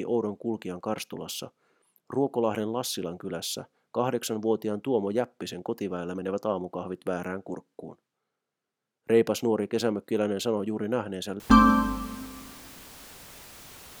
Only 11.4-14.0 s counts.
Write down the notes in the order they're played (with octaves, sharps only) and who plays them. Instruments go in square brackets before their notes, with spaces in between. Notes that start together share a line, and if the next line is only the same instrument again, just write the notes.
[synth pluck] G1 A3 C4 D6